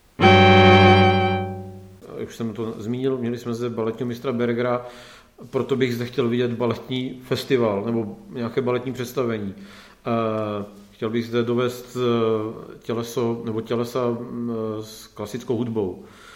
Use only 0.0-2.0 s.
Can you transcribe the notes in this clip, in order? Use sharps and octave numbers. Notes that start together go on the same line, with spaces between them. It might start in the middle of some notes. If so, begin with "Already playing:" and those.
G2 F#3 G5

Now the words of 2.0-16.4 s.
jak už jsem to zmínil, měli jsme zde baletního mistra Bergera, proto bych zde chtěl vidět baletní festival nebo nějaké baletní představení. Chtěl bych zde dovést eh, těleso nebo tělesa mm, s klasickou hudbou,